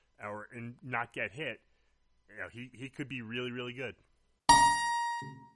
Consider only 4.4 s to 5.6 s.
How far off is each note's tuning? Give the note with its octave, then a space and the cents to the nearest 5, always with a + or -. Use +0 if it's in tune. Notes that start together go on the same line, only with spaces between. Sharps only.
A#5 +20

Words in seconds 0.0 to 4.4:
or and not get hit. You know, he he could be really really good.